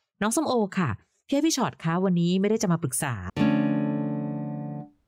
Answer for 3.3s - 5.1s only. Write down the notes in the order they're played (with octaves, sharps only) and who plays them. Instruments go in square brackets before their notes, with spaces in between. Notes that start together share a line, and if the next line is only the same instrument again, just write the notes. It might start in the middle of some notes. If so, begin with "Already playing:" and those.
[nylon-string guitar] D3 F3 A3 C#4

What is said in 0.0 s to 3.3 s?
น้องส้มโอค่ะพี่ให้พี่ช็อตคะวันนี้ไม่ได้จะมาปรึกษา